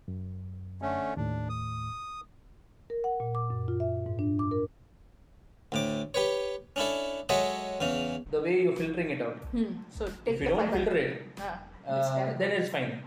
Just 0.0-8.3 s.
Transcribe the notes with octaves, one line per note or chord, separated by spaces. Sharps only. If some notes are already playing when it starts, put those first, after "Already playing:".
F#2
D3 A3 C#4
D#2 A2 D4
D#6
A#4
F#5
A#2
D6
F#2
F4
E5
G#2
D4
D6
A#4
D2 A2 D6
G4 B4 C#5
C#4 D4 E4 A4
F#3 G#3 A4 C#5 D#5 E5
E2 C#3 C#4